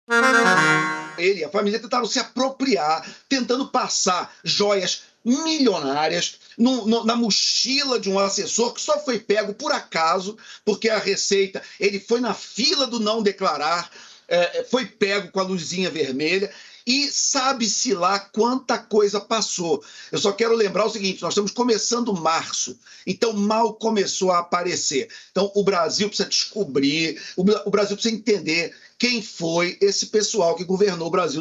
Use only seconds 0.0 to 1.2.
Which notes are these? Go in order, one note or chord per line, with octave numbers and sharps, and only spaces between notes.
A#3
C4
A#3
F#3
D#3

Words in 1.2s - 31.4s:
ele e a família tentaram se apropriar, tentando passar joias milionárias no- no- na mochila de um assessor que só foi pego por acaso, porque a Receita, ele foi na fila do não declarar, é, foi pego com a luzinha vermelha e sabe-se lá quanta coisa passou. Eu só quero lembrar o seguinte: nós estamos começando março, então mal começou a aparecer. Então o Brasil precisa descobrir, o Brasil precisa entender quem foi esse pessoal que governou o Brasil